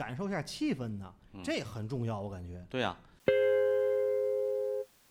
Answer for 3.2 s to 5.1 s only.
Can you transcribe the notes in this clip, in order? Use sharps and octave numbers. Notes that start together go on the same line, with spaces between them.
G#4 C5